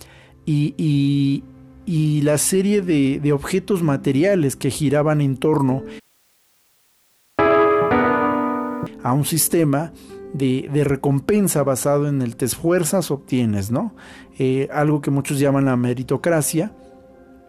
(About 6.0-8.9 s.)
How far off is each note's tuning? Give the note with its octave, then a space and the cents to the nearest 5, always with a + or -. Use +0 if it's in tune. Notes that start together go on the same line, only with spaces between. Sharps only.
E4 +0 G#4 +0 D5 +0
B3 +0 D4 +0 A#4 +0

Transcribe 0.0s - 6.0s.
y, la serie de, objetos materiales que giraban en torno